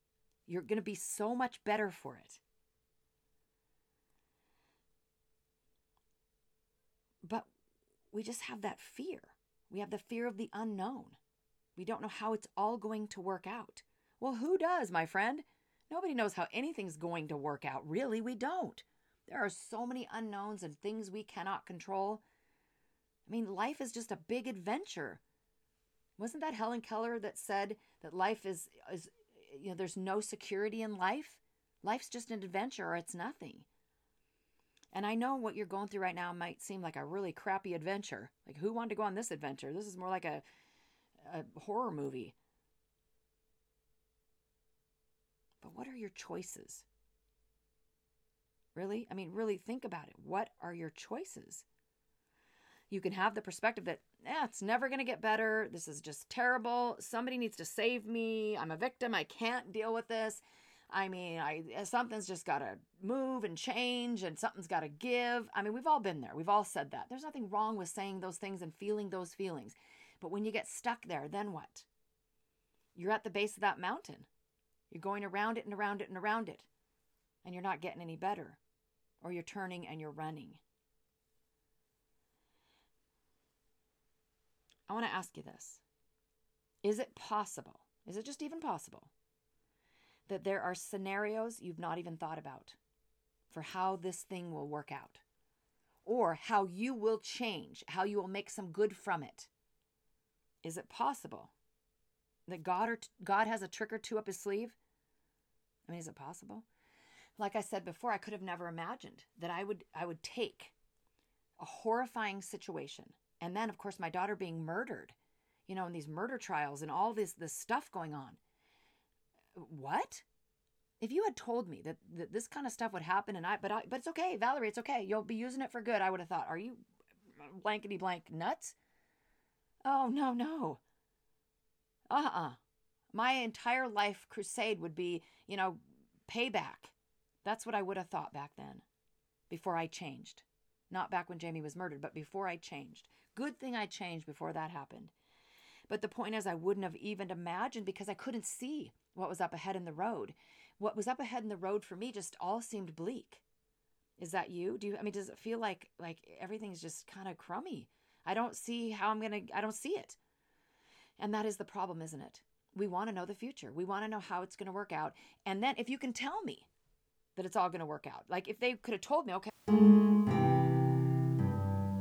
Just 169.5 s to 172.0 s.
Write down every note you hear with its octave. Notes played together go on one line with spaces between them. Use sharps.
G#3 A3 F4
C3 E3 G4
G2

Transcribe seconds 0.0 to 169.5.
You're going to be so much better for it. But we just have that fear. We have the fear of the unknown. We don't know how it's all going to work out. Well, who does, my friend? Nobody knows how anything's going to work out. Really, we don't. There are so many unknowns and things we cannot control. I mean, life is just a big adventure. Wasn't that Helen Keller that said that life is is you know, there's no security in life? Life's just an adventure or it's nothing. And I know what you're going through right now might seem like a really crappy adventure. Like who wanted to go on this adventure? This is more like a a horror movie. But what are your choices? Really? I mean, really think about it. What are your choices? You can have the perspective that, yeah, it's never going to get better. This is just terrible. Somebody needs to save me. I'm a victim. I can't deal with this. I mean, I eh, something's just got to move and change and something's got to give. I mean, we've all been there. We've all said that. There's nothing wrong with saying those things and feeling those feelings. But when you get stuck there, then what? You're at the base of that mountain. You're going around it and around it and around it. And you're not getting any better. Or you're turning and you're running. I want to ask you this Is it possible, is it just even possible, that there are scenarios you've not even thought about for how this thing will work out? Or how you will change, how you will make some good from it? Is it possible that God or God has a trick or two up his sleeve? I mean, is it possible? Like I said before, I could have never imagined that I would I would take a horrifying situation and then of course my daughter being murdered, you know, and these murder trials and all this this stuff going on. What? If you had told me that, that this kind of stuff would happen and I but I but it's okay, Valerie, it's okay. You'll be using it for good. I would have thought, are you blankety blank nuts? Oh, no, no. Uh uh-uh. uh My entire life crusade would be, you know, payback. That's what I would have thought back then before I changed. Not back when Jamie was murdered, but before I changed. Good thing I changed before that happened. But the point is, I wouldn't have even imagined because I couldn't see what was up ahead in the road. What was up ahead in the road for me just all seemed bleak. Is that you? Do you, I mean, does it feel like, like everything's just kind of crummy? I don't see how I'm going to, I don't see it. And that is the problem, isn't it? We want to know the future. We want to know how it's going to work out. And then if you can tell me that it's all going to work out, like if they could have told me, okay,